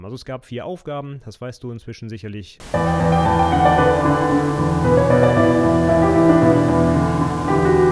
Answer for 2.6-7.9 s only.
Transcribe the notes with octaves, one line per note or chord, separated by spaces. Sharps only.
E2 D5
G5
E2
G5
E2 A5
G5
D3 F#5
D5
D3 B4
D3
D3
E2
B2 B4
C#5
B2 D5
D5
B2 E4
E2
E2 E4
G4
E2 E4
D4
B2 E4
E2
D3
D3
E2 G4
G4
F#4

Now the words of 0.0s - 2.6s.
Also es gab vier Aufgaben, das weißt du inzwischen sicherlich.